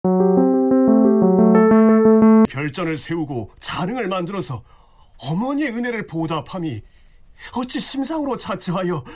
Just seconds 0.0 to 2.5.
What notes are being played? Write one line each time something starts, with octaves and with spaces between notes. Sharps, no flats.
F#3
G4
C4
G4
C4
A3
G4
F#3
A3
A4
A3
A4
A3
A3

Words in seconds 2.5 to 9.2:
별전을 세우고 자릉을 만들어서 어머니의 은혜를 보답함이 어찌 심상으로 자처하여